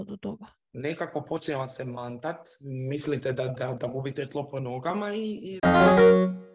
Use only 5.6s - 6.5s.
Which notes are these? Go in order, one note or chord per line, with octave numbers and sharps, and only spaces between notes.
F2 D#4
F4
F#3
G#4
F#3 A#4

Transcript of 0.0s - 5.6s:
do toga? Nekako počne se mantat, mislite da, da, da gubite tlo po nogama i, i